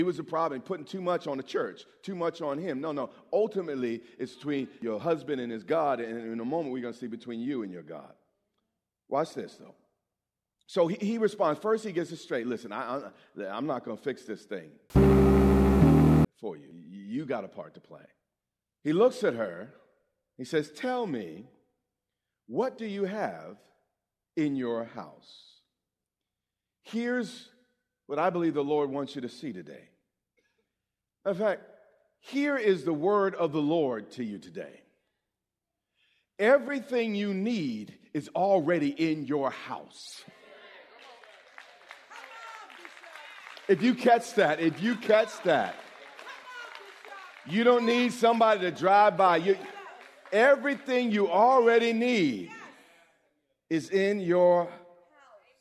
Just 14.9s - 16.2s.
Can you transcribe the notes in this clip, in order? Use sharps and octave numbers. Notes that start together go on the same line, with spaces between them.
C#2 C#3 G3
D#2 D#3 A#3 C#4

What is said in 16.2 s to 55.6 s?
for you. You got a part to play. He looks at her. He says, Tell me, what do you have in your house? Here's what I believe the Lord wants you to see today. In fact, here is the word of the Lord to you today. Everything you need is already in your house. If you catch that, if you catch that, you don't need somebody to drive by. You, everything you already need is in your